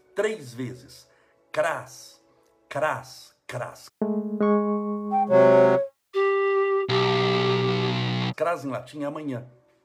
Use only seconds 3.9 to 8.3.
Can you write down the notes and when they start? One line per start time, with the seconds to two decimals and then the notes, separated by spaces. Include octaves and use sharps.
4.02 G#3 A3
4.40 G#3 C#6
5.11 G5
5.29 C3 F#3 C#5
6.14 G4
6.89 B1 G4